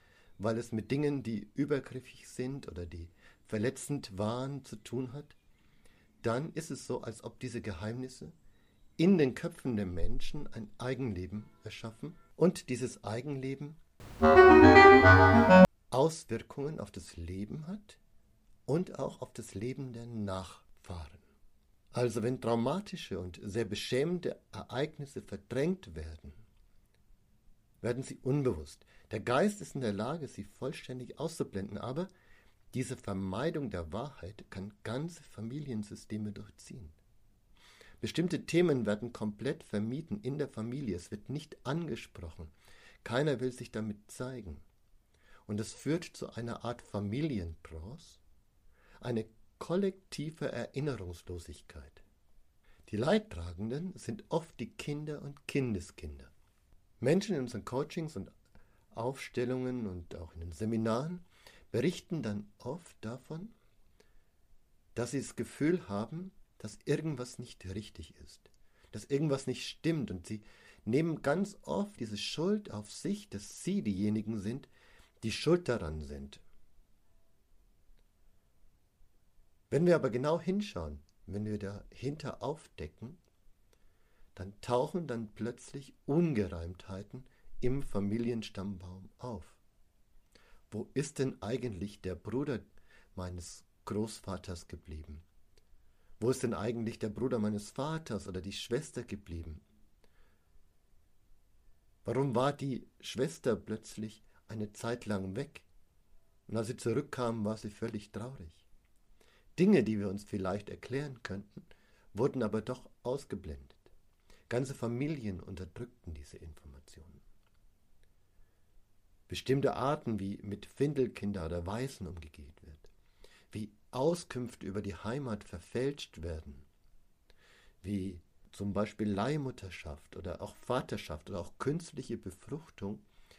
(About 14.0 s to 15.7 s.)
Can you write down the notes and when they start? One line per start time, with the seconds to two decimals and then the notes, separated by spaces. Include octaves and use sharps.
14.22 D#2
14.36 F#4
14.50 D#4
14.62 F2
14.75 G4
14.91 C4
15.03 F#2
15.20 F#2
15.33 A#3
15.49 F#3